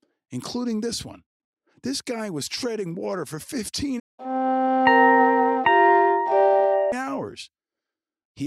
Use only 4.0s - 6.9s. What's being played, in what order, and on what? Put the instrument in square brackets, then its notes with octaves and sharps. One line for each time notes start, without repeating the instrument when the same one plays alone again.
[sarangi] C4
[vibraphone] A#4 [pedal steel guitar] A#5
[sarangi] F4 [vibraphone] G4 [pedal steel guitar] A#5
[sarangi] G4 [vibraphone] D5 E5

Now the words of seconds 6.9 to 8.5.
hours. He